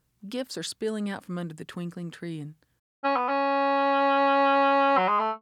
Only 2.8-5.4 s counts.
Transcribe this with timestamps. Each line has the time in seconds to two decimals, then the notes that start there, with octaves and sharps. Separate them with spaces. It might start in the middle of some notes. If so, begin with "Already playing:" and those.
3.04 C#4
3.16 B3
3.29 C#4
4.97 F#3
5.08 G#3
5.19 A3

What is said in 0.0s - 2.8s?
Gifts are spilling out from under the twinkling tree, and